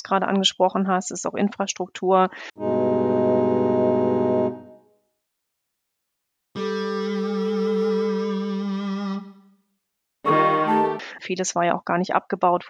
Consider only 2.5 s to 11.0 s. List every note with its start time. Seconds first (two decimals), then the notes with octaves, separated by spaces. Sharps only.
2.58 G2 B2 G#3 D#4
6.56 G3 A4
10.26 D#3 G3 F4 C#6
10.67 A3 G4 A5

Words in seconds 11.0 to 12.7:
Vieles war ja auch gar nicht abgebaut